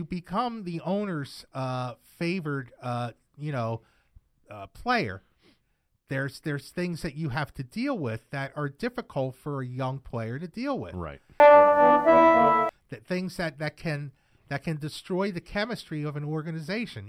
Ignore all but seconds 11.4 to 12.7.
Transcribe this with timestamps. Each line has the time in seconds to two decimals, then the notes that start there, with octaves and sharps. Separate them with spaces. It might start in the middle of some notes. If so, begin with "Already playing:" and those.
Already playing: D4 D5
11.51 G2
11.79 E3 B3
12.06 E2 E4 E5
12.34 D3 A#3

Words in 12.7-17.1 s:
that things that, that can that can destroy the chemistry of an organization,